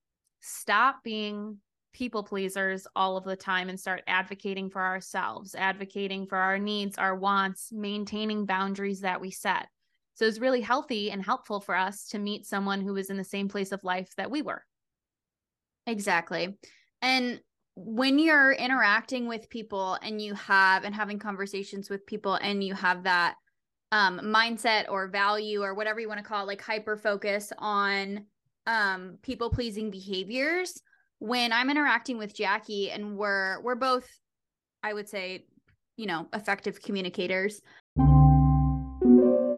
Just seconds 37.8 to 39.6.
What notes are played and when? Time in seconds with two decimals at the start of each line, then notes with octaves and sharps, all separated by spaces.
37.96 C2 D3 C4 G5 C6
39.01 B3 F#4
39.18 C5 D5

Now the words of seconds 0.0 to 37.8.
stop being people pleasers all of the time and start advocating for ourselves, advocating for our needs, our wants, maintaining boundaries that we set. So it's really healthy and helpful for us to meet someone who was in the same place of life that we were. Exactly. And when you're interacting with people and you have and having conversations with people and you have that um mindset or value or whatever you want to call it like hyper focus on um people pleasing behaviors when i'm interacting with jackie and we're we're both i would say you know effective communicators